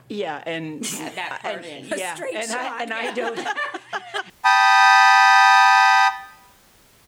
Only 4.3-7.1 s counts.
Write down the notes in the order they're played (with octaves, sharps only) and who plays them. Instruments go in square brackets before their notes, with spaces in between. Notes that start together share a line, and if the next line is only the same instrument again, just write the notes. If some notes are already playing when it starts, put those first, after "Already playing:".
[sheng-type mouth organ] G5 A5 B5 D#6